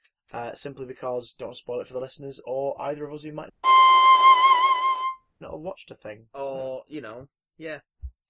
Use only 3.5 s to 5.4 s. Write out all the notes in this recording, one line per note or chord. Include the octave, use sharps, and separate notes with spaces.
C6